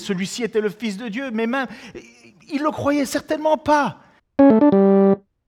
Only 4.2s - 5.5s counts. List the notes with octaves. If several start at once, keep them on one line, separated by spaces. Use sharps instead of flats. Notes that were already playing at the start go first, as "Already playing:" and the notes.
C#4
A3
D4
G3